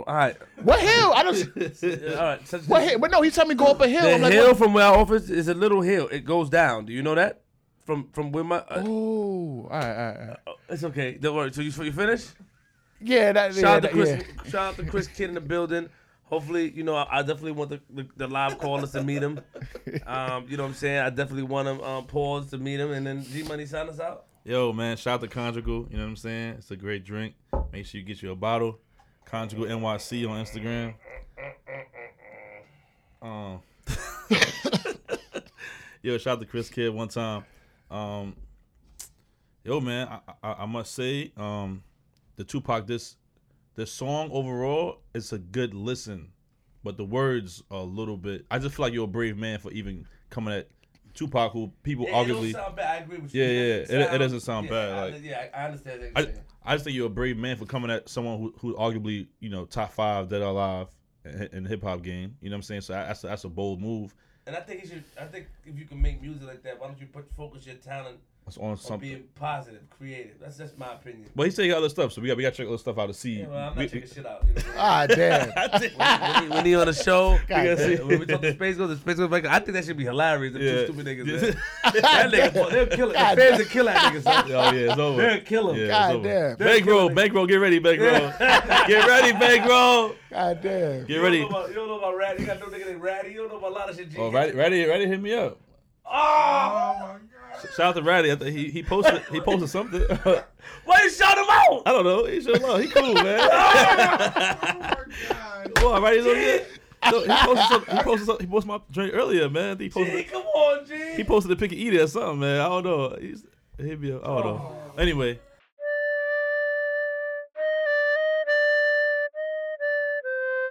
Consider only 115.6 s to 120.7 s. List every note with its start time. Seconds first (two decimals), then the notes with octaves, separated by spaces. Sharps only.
115.80 D5
117.57 D#5
117.86 D5
118.16 D#5
118.46 D5
119.35 D#5
119.79 D5
120.23 C5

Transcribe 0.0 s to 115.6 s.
All right, What hill? I don't. See, all right. What hill? But no, he's telling me go up a hill. The I'm like, hill what? from where our office is a little hill. It goes down. Do you know that? From from where my. Uh, Oh, all right, all right, all right. It's okay. Don't worry. So you you finished? Yeah, that. Shout yeah, out to Chris. yeah. Shout out to Chris Kidd in the building. Hopefully, you know, I, I definitely want the, the, the live callers to meet him. Um, you know what I'm saying? I definitely want him um, pause to meet him, and then G Money sign us out. Yo, man, shout out to Conjugal. You know what I'm saying? It's a great drink. Make sure you get you a bottle. Conjugal NYC on Instagram. Um, yo, shout out to Chris Kidd one time. Um, yo, man, I, I, I must say, um, the Tupac this this song overall, it's a good listen, but the words are a little bit. I just feel like you're a brave man for even coming at Tupac, who people arguably. bad. I agree with you. Yeah, yeah, it- it doesn't sound bad, I- like- yeah, I understand that. I, I just think you're a brave man for coming at someone who, who arguably, you know, top five dead or alive in, in the hip hop game. You know what I'm saying? So that's that's a bold move. and I think you should. I think if you can make music like that, why don't you put focus your talent It's on on something. being positive, creative? That's just my opinion. But he said he got other stuff, so we got we got to check other stuff out to see. Yeah, well, I'm We- not checking shit out. You know? Ah, damn. when, he, when he on the show, God we damn. when we talk to Space Ghost, the Space Ghost, I think that should be hilarious. The Yeah. two stupid niggas. man. that nigga, they'll kill it. The fans will kill that nigga. son. Oh yeah, it's over. They'll kill him. Yeah, God damn. Bankroll, bankroll, get ready, bankroll. get ready, bankroll. God damn. Get ready. You don't know about, you don't know about Ratty. You got no nigga named Ratty. You don't know about a lot of shit. G. Oh, ready, ready, ready. Hit me up. Oh! Shout out to Ratty. I think he he posted he posted something. Why you shout him out? I don't know. He should love. He cool, man. Oh, my God. Boy, Ratty's on here. So he posted something, he posted something, he posted my drink earlier, man. He posted G, come on, G. he posted a pick and eat it or something, man. I don't know. He's hit me up. I don't know. Anyway,